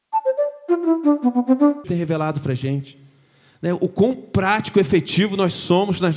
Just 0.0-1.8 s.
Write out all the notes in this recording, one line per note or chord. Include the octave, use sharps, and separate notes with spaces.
A5
C5
D5
F4
F4
E4
D4
B3
B3
C4
D4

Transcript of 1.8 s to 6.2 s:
tem revelado para a gente. Né? O quão prático efetivo nós somos nas